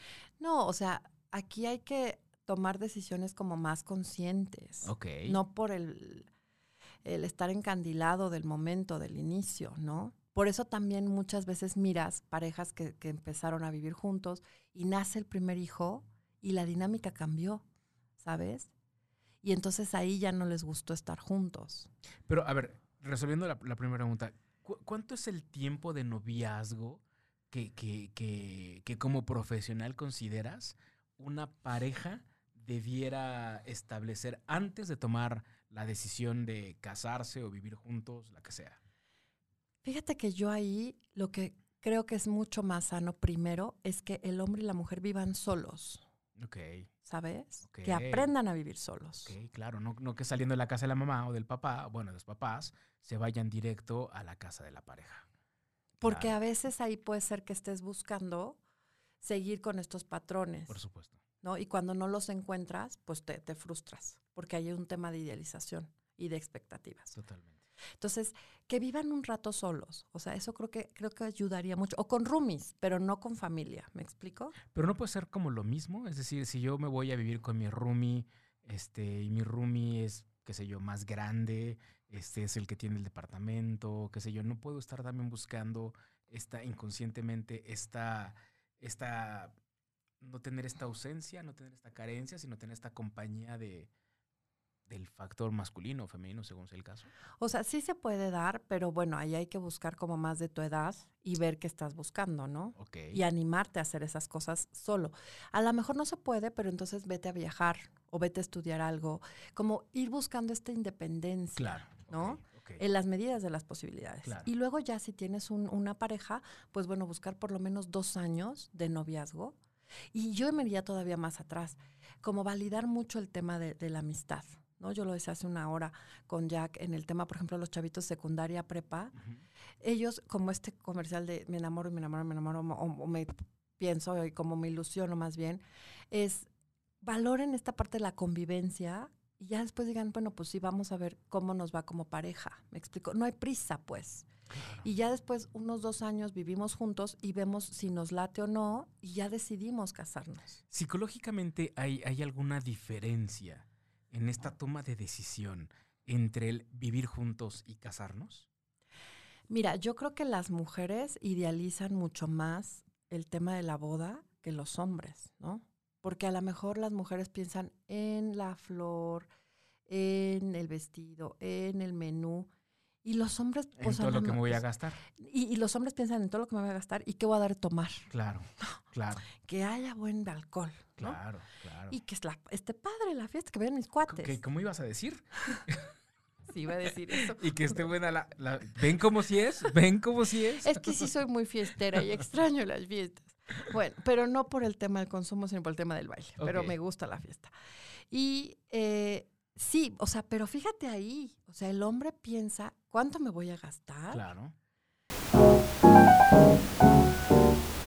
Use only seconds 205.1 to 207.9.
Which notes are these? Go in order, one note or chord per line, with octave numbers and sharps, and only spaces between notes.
C#2 B2 G#3
G#2 F3 A#3 C#4 G#5
G5
F#5
G5
G1 G2 D#3 G#3 C#4
D2 C#3 F#3 A3 F#5
D2 D3 G3 A#3